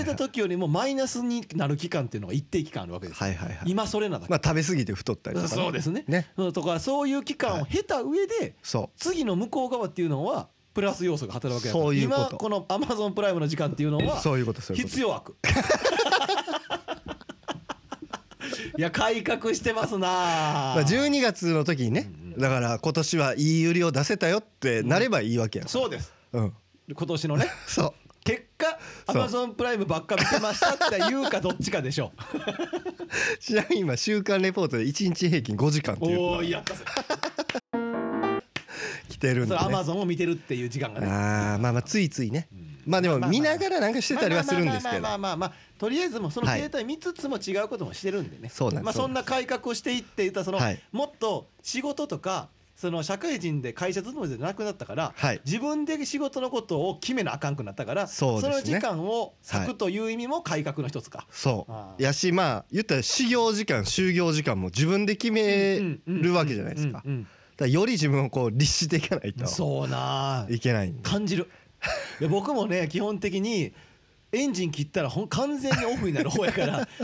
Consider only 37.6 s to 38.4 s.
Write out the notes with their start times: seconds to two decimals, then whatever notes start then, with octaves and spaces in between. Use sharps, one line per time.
37.73 A#3
37.93 A1
38.13 A2
38.23 G4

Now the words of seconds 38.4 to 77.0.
来てるんで、ね、それアマゾンを見てるっていう時間がね。あーまあまあついついね。まあでも見ながらなんかしてたりはするんですけど。まあまあまあまあまあとりあえずもうそのはい携帯見つつも違うこともしてるんでね、そうなんですまあ、そんな改革をしていって言ったらその、はいもっと仕事とかその社会人で会社勤めじゃなくなったから、はい自分で仕事のことを決めなあかんくなったからそねの時間を割くという意味も改革の一つか。そうやしまあ言ったら始業時間就業時間も自分で決めるわけじゃないですかだかうんうんらより自分をこう律していかないとそうな。あいけないんで。感じる。いや僕もね基本的にエンジン切ったらほん完全にオフになる方やから